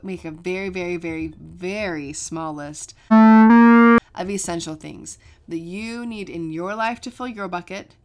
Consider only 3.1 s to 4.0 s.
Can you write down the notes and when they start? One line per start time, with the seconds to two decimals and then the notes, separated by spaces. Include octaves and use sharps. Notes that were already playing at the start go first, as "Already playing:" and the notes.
Already playing: A3
3.50 A#3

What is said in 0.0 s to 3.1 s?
make a very very very very small list